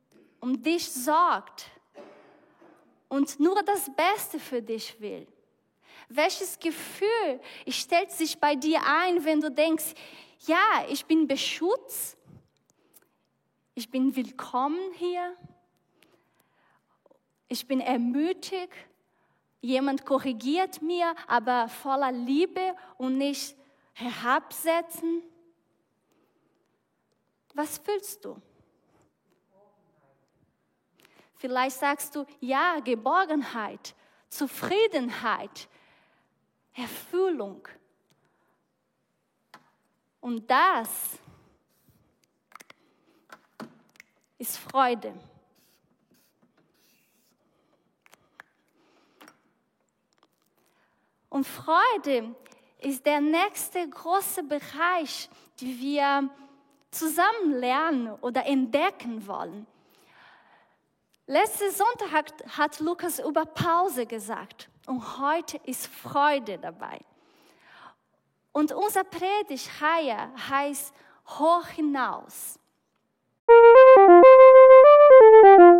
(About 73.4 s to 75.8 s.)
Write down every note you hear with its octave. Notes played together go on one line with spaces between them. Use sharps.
A#4
A#4
C5
C5
G4
F4
C5
C5
C5
C5
D5
D5
C5
A4
A4
G4
F4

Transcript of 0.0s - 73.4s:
um dich sorgt und nur das Beste für dich will. Welches Gefühl stellt sich bei dir ein, wenn du denkst, ja, ich bin beschützt, ich bin willkommen hier, ich bin ermutigt, jemand korrigiert mir, aber voller Liebe und nicht herabsetzen. Was fühlst du? Vielleicht sagst du, ja, Geborgenheit, Zufriedenheit, Erfüllung. Und das ist Freude. Und Freude ist der nächste große Bereich, den wir zusammen lernen oder entdecken wollen. Letzten Sonntag hat Lukas über Pause gesagt und heute ist Freude dabei. Und unser Predigt heißt Hoch hinaus.